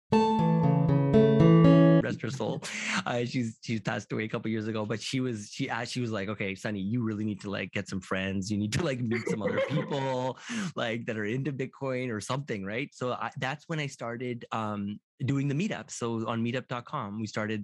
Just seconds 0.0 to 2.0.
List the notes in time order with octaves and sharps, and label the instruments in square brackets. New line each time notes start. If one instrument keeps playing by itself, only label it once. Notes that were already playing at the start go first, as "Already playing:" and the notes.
[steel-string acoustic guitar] A3 A5
E3
C#3
C#3
A3
E3
C#4